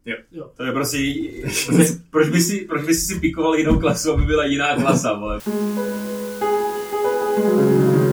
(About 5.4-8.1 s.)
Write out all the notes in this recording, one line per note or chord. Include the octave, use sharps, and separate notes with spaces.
G#3
B4
G#4
G#4
B4
G#4
G#3
F#3
C#3
F#3
D#3
C#3
D#3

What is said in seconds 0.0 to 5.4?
Jo. To je prostě, prostě proč, by si, proč by si pikoval jinou klasu, aby byla jiná klasa, vole,